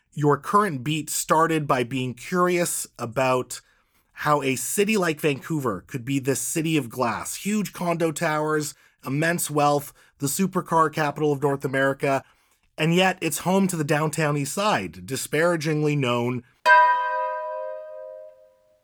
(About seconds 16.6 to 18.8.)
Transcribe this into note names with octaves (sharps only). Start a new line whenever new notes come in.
C5 D#5 B5 G6